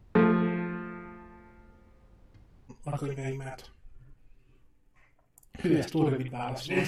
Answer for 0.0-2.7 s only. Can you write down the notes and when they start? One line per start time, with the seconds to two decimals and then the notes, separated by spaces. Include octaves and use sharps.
0.15 F3 A3